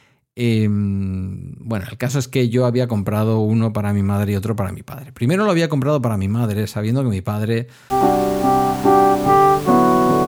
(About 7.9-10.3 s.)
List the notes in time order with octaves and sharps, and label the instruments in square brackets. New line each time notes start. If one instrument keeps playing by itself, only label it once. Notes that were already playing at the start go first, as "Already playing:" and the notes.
Already playing: [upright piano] C3 [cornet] G4
[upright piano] G3 D4 F#4
[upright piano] C3 [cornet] G4
[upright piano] G3 D4 F#4 [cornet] G4
[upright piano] D3 [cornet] G4
[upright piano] F#3 B3 E4 [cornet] F#4
[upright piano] D3